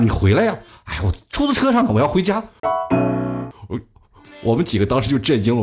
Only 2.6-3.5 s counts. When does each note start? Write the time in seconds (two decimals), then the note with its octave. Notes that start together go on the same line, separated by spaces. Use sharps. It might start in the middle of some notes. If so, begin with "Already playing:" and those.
2.63 E5 F#5 B5 C#6
2.90 B1 B2 C#4 E5 D#7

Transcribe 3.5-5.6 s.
我我们几个当时就震惊了。